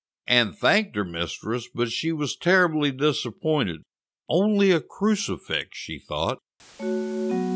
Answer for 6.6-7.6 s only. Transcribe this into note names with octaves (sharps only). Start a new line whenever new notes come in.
A3 F#4 C#5
F#3 B3 F#4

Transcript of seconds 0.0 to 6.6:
Anne thanked her mistress, but she was terribly disappointed. Only a crucifix, she thought.